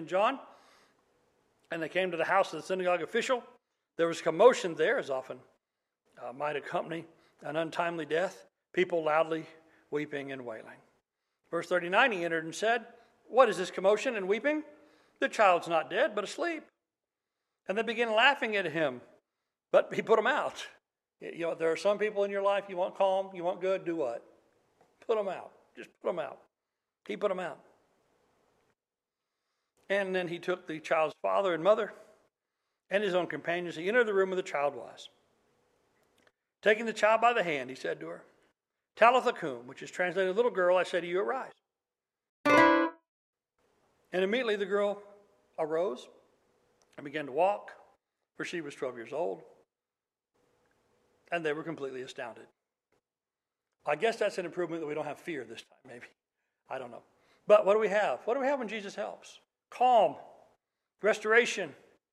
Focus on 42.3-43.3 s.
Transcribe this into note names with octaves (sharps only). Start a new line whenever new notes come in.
D4 E4 B4 C5